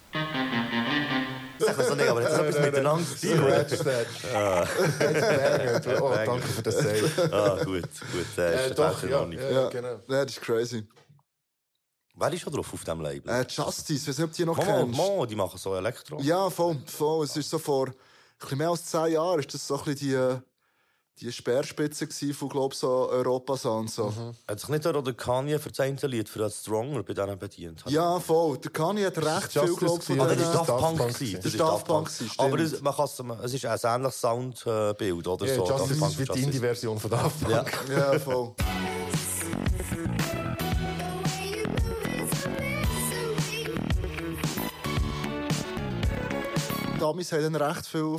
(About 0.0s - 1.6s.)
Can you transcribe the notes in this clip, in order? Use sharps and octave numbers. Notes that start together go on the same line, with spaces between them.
D#3
C3
A#2
A#2
C3
D3
C3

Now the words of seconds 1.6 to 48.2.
gesagt, aber hat das etwas miteinander zu tun? Scratch that. Ed Banger. Oh, danke für das Save. Ah, gut, gut, äh, Äh, ist doch, Ja, genau. Ja, das ist crazy. Wer ist schon drauf auf diesem Label? Äh, Justice, weiß nicht, ob du die noch Mama, kennst. Mama, die machen so Elektro. Ja, voll, voll. Es ist so vor, ein bisschen mehr als zehn Jahren, ist das so ein bisschen die, äh, die Speerspitze gewesen von, glaub so Europa-Sound, so. Hat sich nicht der oder Kanye für das eine Lied für das Stronger bei denen bedient? Ja, voll. Der Kanye hat recht viel, glaub von Ah, das denen- ist Daft Punk. Gewesen. Das ist Daft Daft Punk gewesen, Aber es, man kann's, es ist ein ähnliches Soundbild, oder? Ja, so, Justice Daft Punk ist wie die. Indie-Version von Daft Punk. Ja. Ja, voll. Die Amis haben dann recht viel